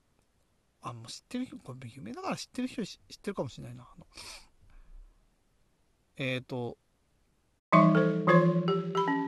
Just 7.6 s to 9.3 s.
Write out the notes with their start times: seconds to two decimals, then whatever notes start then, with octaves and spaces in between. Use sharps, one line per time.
7.72 E3 F3 G3 D#4 E5 C#6
7.95 A4 C5
8.27 E3 F3 F4 C5 C#5 C6
8.68 G4
8.95 G4 B5
9.08 C#4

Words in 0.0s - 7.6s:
あ、もう知ってる人、これ有名だから知ってる人知ってるかもしれないな。あのえっ、ー、と、